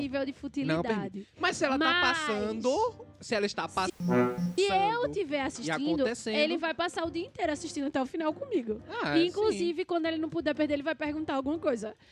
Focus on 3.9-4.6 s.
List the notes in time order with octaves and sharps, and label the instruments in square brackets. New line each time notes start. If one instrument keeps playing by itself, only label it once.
[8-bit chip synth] F3
[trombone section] B2 [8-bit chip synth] F#3
[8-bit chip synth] F3